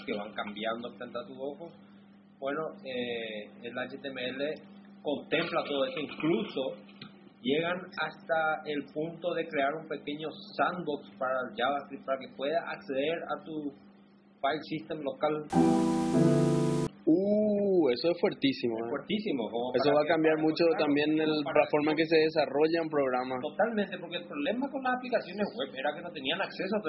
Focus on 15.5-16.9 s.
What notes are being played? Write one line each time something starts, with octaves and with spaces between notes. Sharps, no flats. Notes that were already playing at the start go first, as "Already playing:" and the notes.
E3 G3 B3 E4 G5
D3 F3 B3 E4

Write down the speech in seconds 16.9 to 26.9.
uh, eso es fuertísimo. es ¿eh? fuertísimo. Eso va a cambiar mucho también el, la forma en que se desarrollan programas. Totalmente, porque el problema con las aplicaciones web era que no tenían acceso a tu